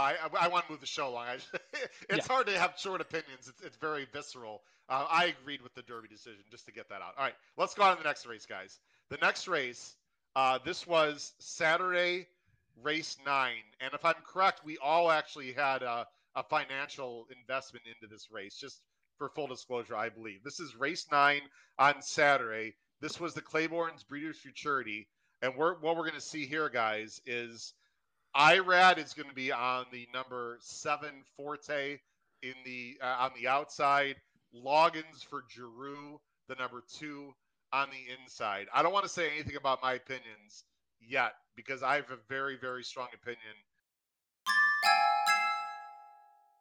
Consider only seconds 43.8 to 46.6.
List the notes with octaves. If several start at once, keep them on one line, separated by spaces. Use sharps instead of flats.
C6 D6 G#6 A6
F5 G5 G#5 E6 G#6
E6 G#6 C7 E7